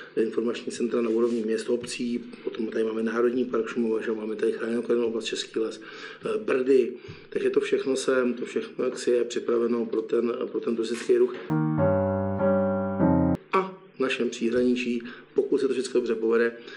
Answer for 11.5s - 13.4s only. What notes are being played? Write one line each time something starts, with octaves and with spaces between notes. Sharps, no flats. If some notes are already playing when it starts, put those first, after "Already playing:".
Already playing: D#3 A#3 D#4
G2 G3 C#4
G2 G3 C#4
F2 C#3 F3 C4 D#4